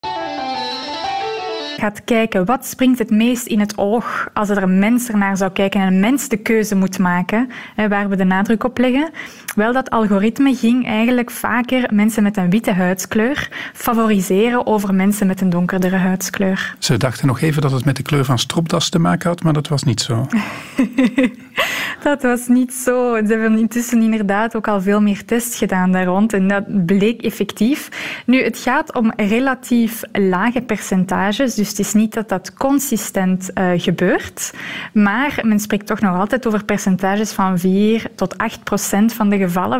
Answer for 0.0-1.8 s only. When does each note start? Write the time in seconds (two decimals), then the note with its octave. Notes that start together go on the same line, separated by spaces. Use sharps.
0.04 F#4 A5
0.16 E4
0.21 G5
0.26 D4
0.38 C4 G5
0.54 B3 A5
0.71 C4
0.83 D4
0.88 A5
0.93 E4
1.04 F#4 G5
1.21 G4 A4
1.38 F#4 A4
1.49 E4
1.60 D4